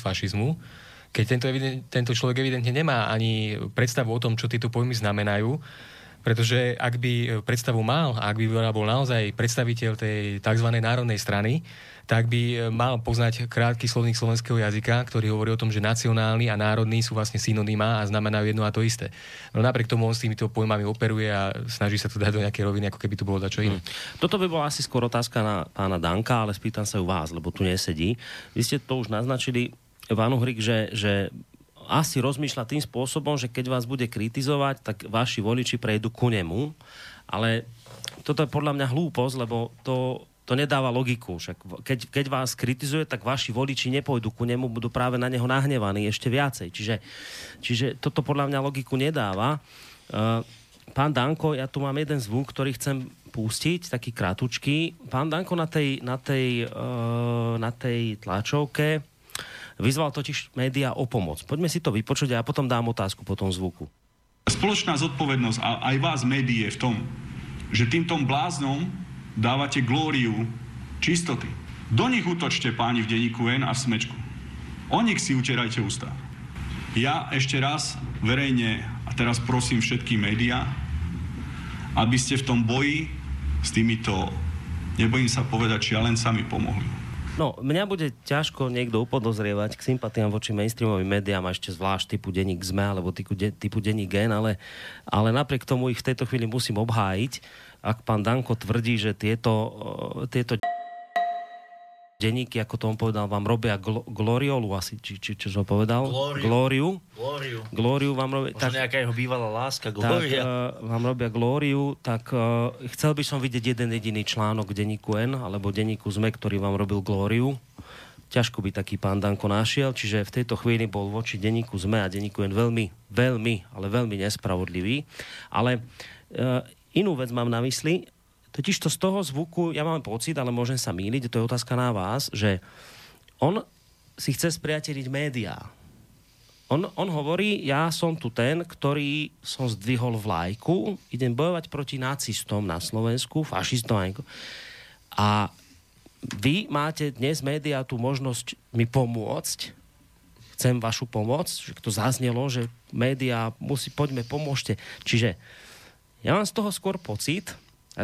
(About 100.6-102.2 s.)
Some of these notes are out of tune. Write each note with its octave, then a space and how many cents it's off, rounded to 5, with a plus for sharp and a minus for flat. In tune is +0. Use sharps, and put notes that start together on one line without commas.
F5 +10
F5 +5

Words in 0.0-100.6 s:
fašizmu, keď tento, tento človek evidentne nemá ani predstavu o tom, čo tieto pojmy znamenajú, pretože ak by predstavu mal, ak by bol naozaj predstaviteľ tej tzv. národnej strany, tak by mal poznať krátky slovník slovenského jazyka, ktorý hovorí o tom, že nacionálny a národný sú vlastne synonymá a znamenajú jedno a to isté. No napriek tomu on s týmito pojmami operuje a snaží sa to dať do nejakej roviny, ako keby to bolo dačo iné. Hmm. Toto by bola asi skôr otázka na pána Danka, ale spýtam sa ju vás, lebo tu nesedí. Vy ste to už naznačili, Pán Uhrik, že, že asi rozmýšľa tým spôsobom, že keď vás bude kritizovať, tak vaši voliči prejdú ku nemu, ale toto je podľa mňa hlúposť, lebo to, to nedáva logiku. Však keď, keď vás kritizuje, tak vaši voliči nepôjdu ku nemu, budú práve na neho nahnevaní ešte viacej. Čiže, čiže toto podľa mňa logiku nedáva. Uh, pán Danko, ja tu mám jeden zvuk, ktorý chcem pustiť, taký kratučký. Pán Danko na tej, na tej, uh, na tej tlačovke Vyzval totiž média o pomoc. Poďme si to vypočuť a ja potom dám otázku po tom zvuku. Spoločná zodpovednosť a aj vás médií je v tom, že týmto bláznom dávate glóriu čistoty. Do nich útočte páni v denníku N a v smečku. O nich si utierajte ústa. Ja ešte raz verejne a teraz prosím všetky médiá, aby ste v tom boji s týmito, nebojím sa povedať, šialencami pomohli. No, mňa bude ťažko niekto upodozrievať k sympatiám voči mainstreamovým médiám a ešte zvlášť typu denník ZME alebo typu, de, typu denník GEN, ale, ale napriek tomu ich v tejto chvíli musím obhájiť. Ak pán Danko tvrdí, že tieto, uh, tieto